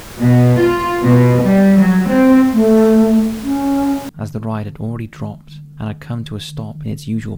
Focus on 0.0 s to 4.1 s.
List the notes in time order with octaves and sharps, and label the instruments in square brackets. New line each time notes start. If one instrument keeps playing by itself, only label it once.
[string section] B2
F4
B2
G3
F#3
C4
[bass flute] A3
C#4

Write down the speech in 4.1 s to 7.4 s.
as the ride had already dropped and had come to a stop in its usual